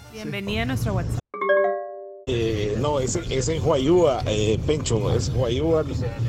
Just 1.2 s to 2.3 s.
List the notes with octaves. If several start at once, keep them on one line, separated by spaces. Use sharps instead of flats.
G#4
G4
D5
G4
F5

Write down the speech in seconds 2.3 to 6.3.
Eh, no, es, es en Huayúa, eh, Pencho, es Huayúa.